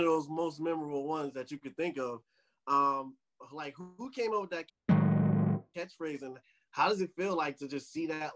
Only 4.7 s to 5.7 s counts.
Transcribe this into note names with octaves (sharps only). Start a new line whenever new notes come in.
A2 D#3 F#3 G#3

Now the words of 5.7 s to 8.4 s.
catchphrase and how does it feel like to just see that